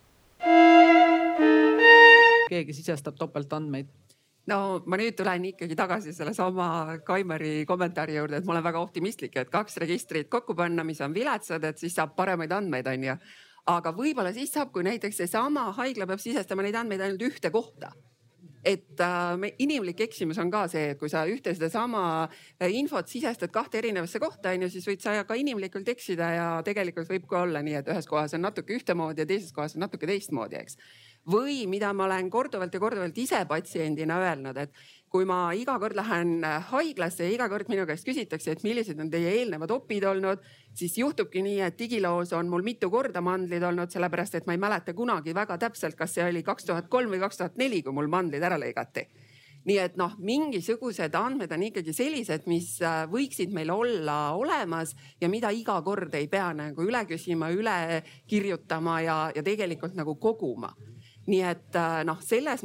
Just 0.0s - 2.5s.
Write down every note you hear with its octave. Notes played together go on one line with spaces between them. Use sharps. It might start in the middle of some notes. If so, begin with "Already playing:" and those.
E4 F5
D#4 A4
A#4 A#5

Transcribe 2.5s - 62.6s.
keegi sisestab topeltandmeid? no ma nüüd tulen ikkagi tagasi sellesama Kaimari kommentaari juurde, et ma olen väga optimistlik, et kaks registrit kokku panna, mis on viletsad, et siis saab paremaid andmeid, on ju. aga võib-olla siis saab, kui näiteks seesama haigla peab sisestama neid andmeid ainult ühte kohta et äh, inimlik eksimus on ka see, et kui sa ühte sedasama äh, infot sisestad kahte erinevasse kohta, on ju, siis võid sa ka inimlikult eksida ja tegelikult võib ka olla nii, et ühes kohas on natuke ühtemoodi ja teises kohas on natuke teistmoodi, eks. Või mida ma olen korduvalt ja korduvalt ise patsiendina öelnud, et kui ma iga kord lähen haiglasse ja iga kord minu käest küsitakse, et millised on teie eelnevad opid olnud, siis juhtubki nii, et digiloos on mul mitu korda mandlid olnud, sellepärast et ma ei mäleta kunagi väga täpselt, kas see oli kaks tuhat kolm või kaks tuhat neli, kui mul mandlid ära lõigati. Nii et noh, mingisugused andmed on ikkagi sellised, mis äh, võiksid meil olla olemas ja mida iga kord ei pea nagu üle küsima, üle kirjutama ja, ja tegelikult nagu koguma nii et äh, noh, selles